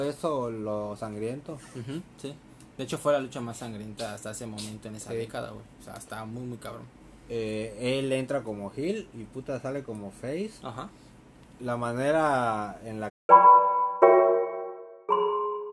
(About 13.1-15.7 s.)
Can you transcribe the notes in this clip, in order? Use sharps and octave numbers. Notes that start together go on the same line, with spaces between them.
B4 D5 G5 A#5 B5 C#6
F#4 A#4 C#5 E5 G5 C#6
G#4 A#5 C6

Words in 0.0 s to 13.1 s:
eso lo sangriento Ujú, sí. De hecho fue la lucha más sangrienta hasta ese momento en esa Sí. década, güey. O sea, estaba muy, muy cabrón. Eh, él entra como heel y puta sale como face Ajá. la manera en la